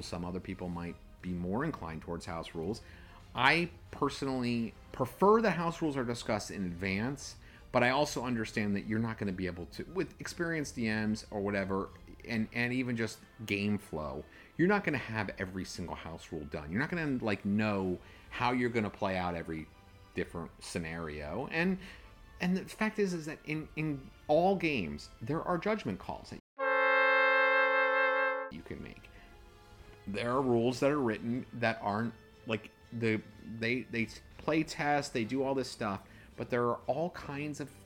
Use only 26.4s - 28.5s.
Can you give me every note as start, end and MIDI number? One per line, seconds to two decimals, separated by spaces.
26.60 28.48 61
26.60 28.48 69
26.60 28.48 72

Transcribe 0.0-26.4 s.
Some other people might be more inclined towards house rules. I personally prefer that house rules are discussed in advance, but I also understand that you're not going to be able to, with experienced DMs or whatever, and and even just game flow, you're not going to have every single house rule done. You're not going to like know how you're going to play out every different scenario, and and the fact is is that in in all games there are judgment calls that